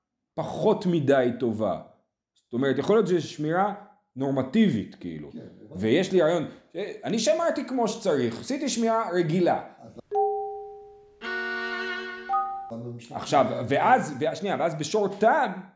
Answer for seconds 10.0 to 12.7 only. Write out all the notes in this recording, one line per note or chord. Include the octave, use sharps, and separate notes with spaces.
G#4 G5
A#3 F#4
G5 D#6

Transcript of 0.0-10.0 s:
פחות מדי טובה. זאת אומרת, יכול להיות שזו שמירה נורמטיבית, כאילו. כן, ויש לי רעיון, אה, אני שמרתי כמו שצריך, עשיתי שמירה רגילה.